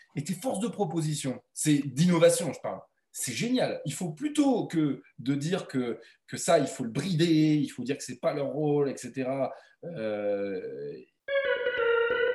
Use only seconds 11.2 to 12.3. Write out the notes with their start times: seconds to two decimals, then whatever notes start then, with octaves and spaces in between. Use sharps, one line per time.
11.28 C#5
11.45 B4
11.66 B4
11.78 A#4
12.10 B4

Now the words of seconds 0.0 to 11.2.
était force de proposition. C'est d'innovation, je parle. C'est génial. Il faut plutôt que de dire que, que ça, il faut le brider, il faut dire que ce n'est pas leur rôle, etc., euh,